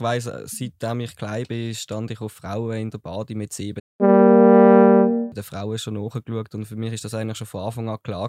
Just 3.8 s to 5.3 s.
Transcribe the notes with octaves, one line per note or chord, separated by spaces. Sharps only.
G3 A#3